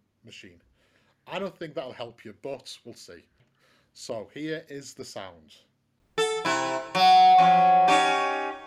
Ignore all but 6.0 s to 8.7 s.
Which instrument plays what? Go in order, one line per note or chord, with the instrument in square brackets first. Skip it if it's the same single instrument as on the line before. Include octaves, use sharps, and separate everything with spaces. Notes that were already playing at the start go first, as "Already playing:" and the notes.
[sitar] A4
C3 E4
F#3
F3 F#3 C#4
C#4 D#4 G4